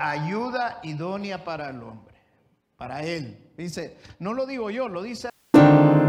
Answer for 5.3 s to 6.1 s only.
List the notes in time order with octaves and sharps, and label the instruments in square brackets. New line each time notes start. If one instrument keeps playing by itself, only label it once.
[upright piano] D3 D4 [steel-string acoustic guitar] D#3 G#3 C4 F4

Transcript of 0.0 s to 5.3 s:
ayuda idónea para el hombre, para él. Dice, no lo digo yo, lo dice